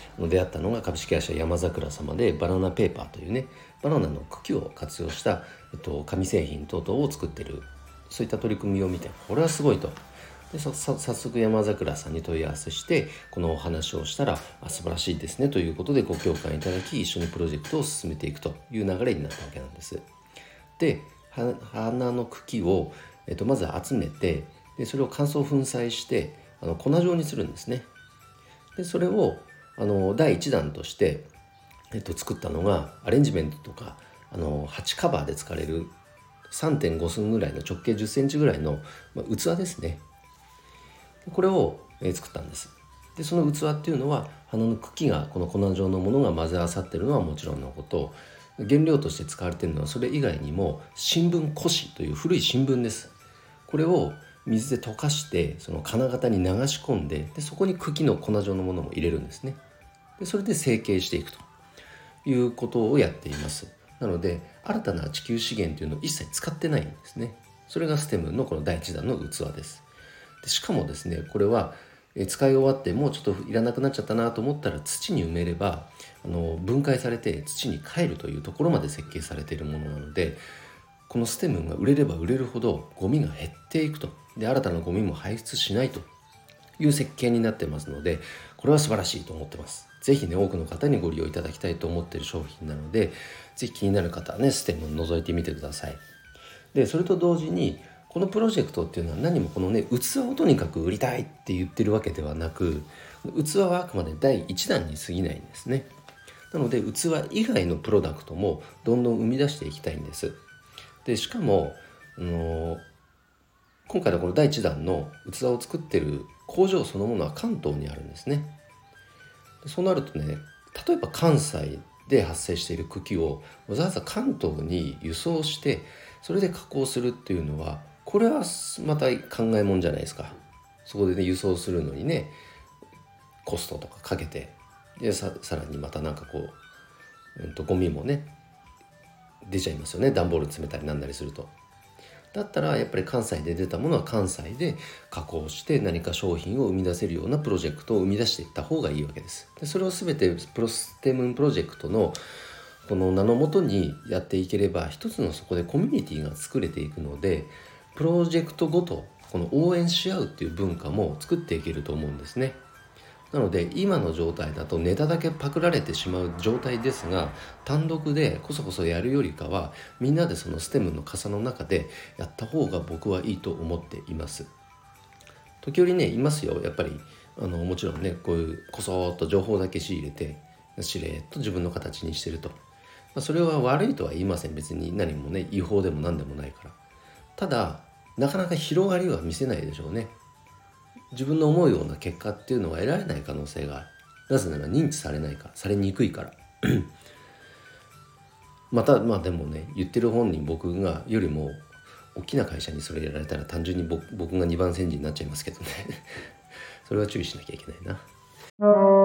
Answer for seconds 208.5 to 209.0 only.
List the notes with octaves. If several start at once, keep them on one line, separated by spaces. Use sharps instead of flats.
G#3
G3